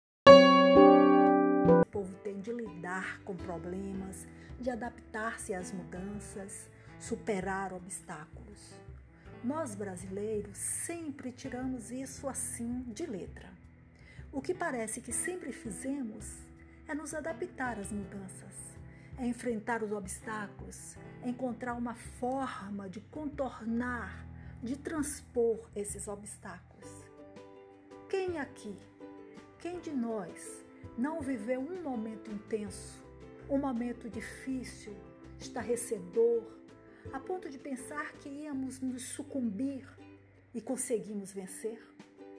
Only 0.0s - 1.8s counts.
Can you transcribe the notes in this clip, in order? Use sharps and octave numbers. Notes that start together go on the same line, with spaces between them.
F#3 C4 C#5
D4 G4
F3 B4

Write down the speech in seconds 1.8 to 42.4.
povo tem de lidar com problemas, de adaptar-se às mudanças, superar obstáculos. Nós brasileiros sempre tiramos isso assim de letra. O que parece que sempre fizemos é nos adaptar às mudanças é enfrentar os obstáculos, é encontrar uma forma de contornar, de transpor esses obstáculos. Quem aqui, quem de nós não viveu um momento intenso, um momento difícil, estarrecedor, a ponto de pensar que íamos nos sucumbir e conseguimos vencer?